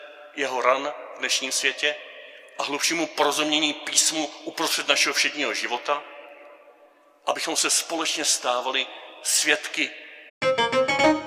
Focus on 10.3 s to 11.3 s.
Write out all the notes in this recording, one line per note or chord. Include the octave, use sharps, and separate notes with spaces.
C4
A#3
C4
C#4
C#4
D#4